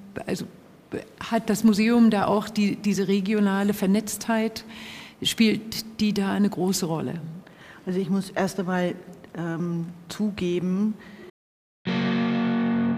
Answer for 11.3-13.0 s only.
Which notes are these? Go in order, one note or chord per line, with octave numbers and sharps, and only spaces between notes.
F#3 A#3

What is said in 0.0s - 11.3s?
also hat das Museum da auch die, diese regionale Vernetztheit, spielt die da eine große Rolle? Also ich muss erst einmal ähm, zugeben,